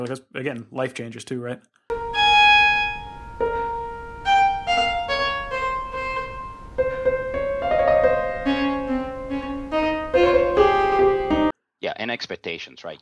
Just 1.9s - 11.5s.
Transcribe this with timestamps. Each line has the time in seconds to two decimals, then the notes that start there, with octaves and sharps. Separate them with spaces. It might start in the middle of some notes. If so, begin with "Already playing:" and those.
Already playing: A#4
2.15 G#5
3.40 A#4
4.25 G5
4.67 F5
5.09 C#5
5.51 C5
5.93 C5
6.78 C5
7.05 C5
7.34 C#5
7.62 F5
7.71 D#5
7.79 C#5
7.88 D#5
8.04 C5
8.46 C#4
8.88 C4
9.30 C#4
9.72 D#4
10.14 F4 C5
10.23 C#5
10.34 C5
10.56 G4 G#4
10.99 G4
11.30 D#4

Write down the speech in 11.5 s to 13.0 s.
Yeah, and expectations, right?